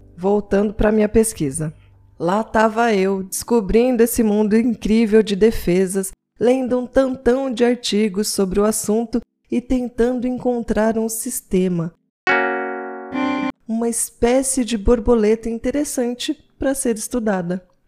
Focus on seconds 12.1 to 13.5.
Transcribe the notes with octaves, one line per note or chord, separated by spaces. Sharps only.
A#3 C#4 F#4
C4 D4